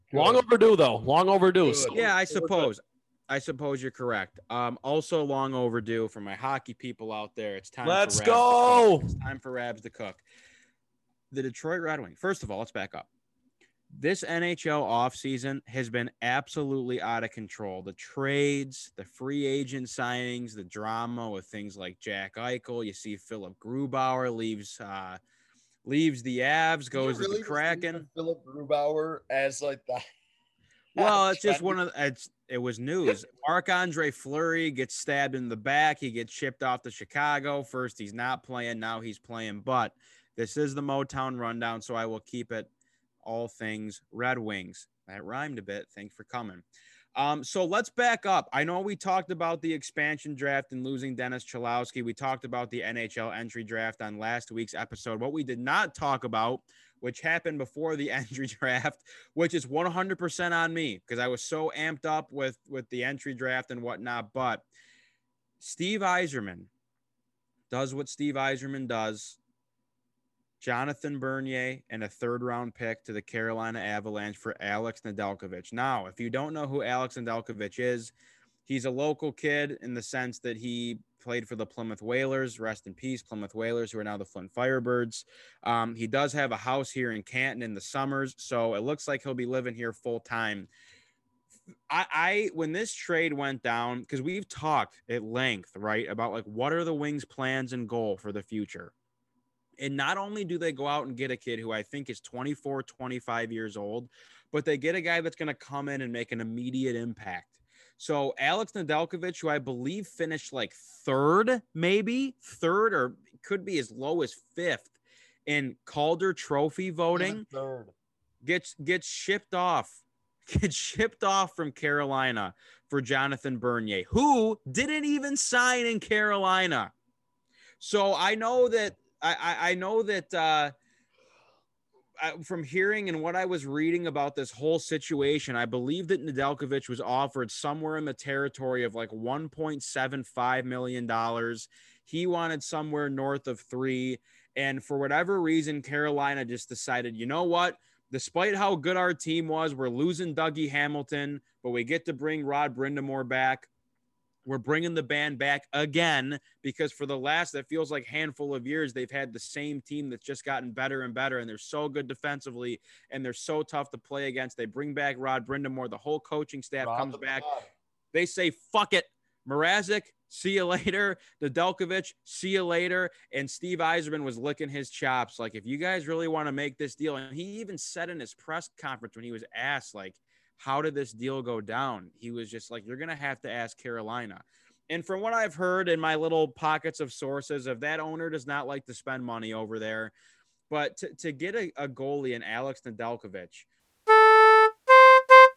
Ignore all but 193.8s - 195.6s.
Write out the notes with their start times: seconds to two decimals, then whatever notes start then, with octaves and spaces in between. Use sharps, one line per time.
194.09 A4
194.89 C5
195.30 C5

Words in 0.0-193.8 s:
Long overdue, though. Long overdue. So- Yeah, I so we're good. suppose. I suppose you're correct. Um, also long overdue for my hockey people out there. It's time. Let's for go. It's time for Rabs to cook. The Detroit Red Wings. First of all, let's back up. This NHL offseason has been absolutely out of control. The trades, the free agent signings, the drama with things like Jack Eichel. You see Philip Grubauer leaves uh, leaves the Avs, goes you to the Kraken. Philip Grubauer as like the Well, it's just one of the, it's it was news. Marc Andre Fleury gets stabbed in the back. He gets shipped off to Chicago. First, he's not playing. Now he's playing. But this is the Motown rundown, so I will keep it all things Red Wings. That rhymed a bit. Thanks for coming. Um, so let's back up. I know we talked about the expansion draft and losing Dennis Cholowski. We talked about the NHL entry draft on last week's episode. What we did not talk about, which happened before the entry draft, which is 100% on me because I was so amped up with with the entry draft and whatnot. But Steve Yzerman does what Steve Yzerman does. Jonathan Bernier and a third round pick to the Carolina Avalanche for Alex Nedeljkovic. Now, if you don't know who Alex Nedeljkovic is, he's a local kid in the sense that he played for the Plymouth Whalers. Rest in peace, Plymouth Whalers, who are now the Flint Firebirds. Um, he does have a house here in Canton in the summers, so it looks like he'll be living here full time. I, I when this trade went down because we've talked at length, right, about like what are the Wings' plans and goal for the future. And not only do they go out and get a kid who I think is 24, 25 years old, but they get a guy that's going to come in and make an immediate impact. So Alex Nedeljkovic, who I believe finished like third, maybe third, or could be as low as fifth in Calder Trophy voting, third. gets gets shipped off, gets shipped off from Carolina for Jonathan Bernier, who didn't even sign in Carolina. So I know that I, I, know that uh, I, from hearing and what I was reading about this whole situation, I believe that Nedeljkovic was offered somewhere in the territory of like 1.75 million dollars. He wanted somewhere north of three, and for whatever reason, Carolina just decided, you know what? Despite how good our team was, we're losing Dougie Hamilton, but we get to bring Rod Brind'Amour back we're bringing the band back again because for the last that feels like handful of years they've had the same team that's just gotten better and better and they're so good defensively and they're so tough to play against they bring back rod brind'amour the whole coaching staff Rob comes back they say fuck it Mrazek, see you later. Nedeljkovic, see you later. And Steve Yzerman was licking his chops. Like, if you guys really want to make this deal, and he even said in his press conference when he was asked, like, how did this deal go down? He was just like, you're going to have to ask Carolina. And from what I've heard in my little pockets of sources, of that owner does not like to spend money over there. But to, to get a, a goalie in Alex Nedeljkovic,